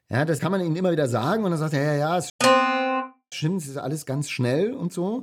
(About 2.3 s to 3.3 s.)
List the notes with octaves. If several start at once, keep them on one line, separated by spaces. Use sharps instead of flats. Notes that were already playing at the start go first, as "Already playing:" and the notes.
B3 C4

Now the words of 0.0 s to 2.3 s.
Ja, das kann man ihnen immer wieder sagen und dann sagt er, ja, ja, es